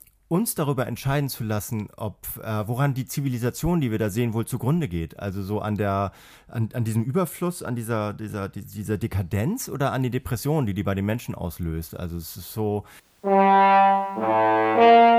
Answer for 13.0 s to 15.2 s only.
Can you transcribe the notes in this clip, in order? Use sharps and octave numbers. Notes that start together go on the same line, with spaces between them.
G3
A2
A#3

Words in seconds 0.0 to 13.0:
uns darüber entscheiden zu lassen, ob äh, woran die Zivilisation, die wir da sehen, wohl zugrunde geht. Also so an der an, an diesem Überfluss, an dieser dieser dieser Dekadenz oder an die Depression, die die bei den Menschen auslöst. Also es ist so,